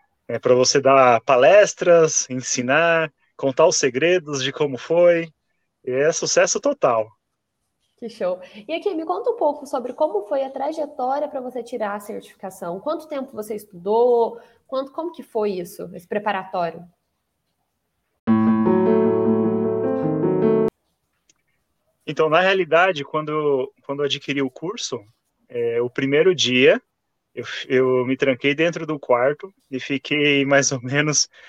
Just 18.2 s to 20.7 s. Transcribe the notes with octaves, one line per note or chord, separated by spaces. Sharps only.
A2
A2
F#3
A3
A2
A2
F#3
A3
C4
D#3
F#3
A3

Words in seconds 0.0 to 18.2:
né, para você dar palestras, ensinar, contar os segredos de como foi. É sucesso total. Que show. E aqui, me conta um pouco sobre como foi a trajetória para você tirar a certificação. Quanto tempo você estudou? Quanto, como que foi isso, esse preparatório?